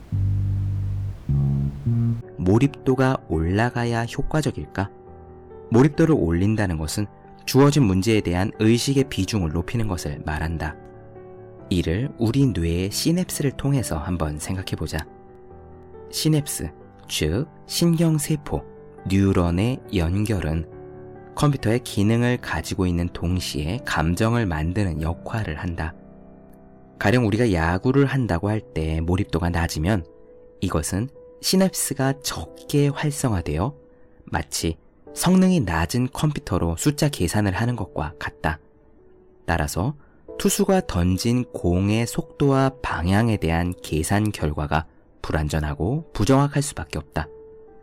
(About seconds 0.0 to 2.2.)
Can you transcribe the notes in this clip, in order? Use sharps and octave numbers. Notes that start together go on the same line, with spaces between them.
G1
C#2
A#2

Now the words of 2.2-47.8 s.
몰입도가 올라가야 효과적일까? 몰입도를 올린다는 것은 주어진 문제에 대한 의식의 비중을 높이는 것을 말한다. 이를 우리 뇌의 시냅스를 통해서 한번 생각해 보자. 시냅스, 즉 신경세포, 뉴런의 연결은 컴퓨터의 기능을 가지고 있는 동시에 감정을 만드는 역할을 한다. 가령 우리가 야구를 한다고 할 때 몰입도가 낮으면 이것은 시냅스가 적게 활성화되어 마치 성능이 낮은 컴퓨터로 숫자 계산을 하는 것과 같다. 따라서 투수가 던진 공의 속도와 방향에 대한 계산 결과가 불완전하고 부정확할 수밖에 없다.